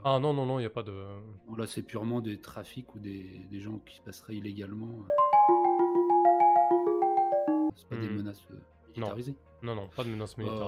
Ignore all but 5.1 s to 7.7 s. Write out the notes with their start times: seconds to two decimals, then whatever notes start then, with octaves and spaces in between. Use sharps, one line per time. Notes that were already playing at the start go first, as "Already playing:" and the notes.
Already playing: D5
5.18 C6
5.33 G#5
5.49 F4
5.65 G5
5.79 F4
5.95 F4
6.10 G#5
6.25 F5
6.40 G#5
6.56 F5
6.71 F4
6.87 G#4
7.02 G5
7.17 G5
7.32 D5
7.48 D#4